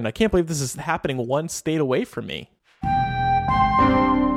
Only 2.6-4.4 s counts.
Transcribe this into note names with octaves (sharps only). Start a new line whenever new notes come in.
E1 D4 G5
G#1 G#2 G5 C6
D#1 G3 C4 D4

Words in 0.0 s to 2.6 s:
I can't believe this is happening one state away from me.